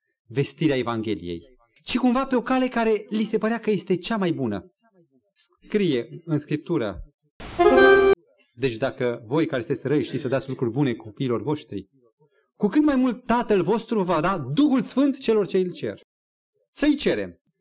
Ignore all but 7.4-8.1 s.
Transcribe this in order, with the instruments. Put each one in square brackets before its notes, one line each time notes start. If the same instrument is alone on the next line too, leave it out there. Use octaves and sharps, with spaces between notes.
[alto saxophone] F4
G#4
C4
G4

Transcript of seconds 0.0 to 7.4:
vestirea Evangheliei, ci cumva pe o cale care li se părea că este cea mai bună. Scrie în Scriptură,